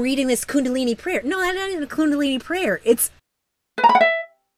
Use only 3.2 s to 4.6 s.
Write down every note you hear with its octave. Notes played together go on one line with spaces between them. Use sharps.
B4
A#5
B5
F#5
E5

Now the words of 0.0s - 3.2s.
reading this kundalini prayer. No that's not even a kundalini prayer. It's